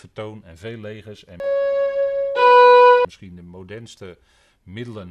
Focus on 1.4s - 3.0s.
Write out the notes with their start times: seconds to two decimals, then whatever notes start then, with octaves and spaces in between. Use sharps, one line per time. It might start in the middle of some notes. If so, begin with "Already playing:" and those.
Already playing: C#5
2.36 B4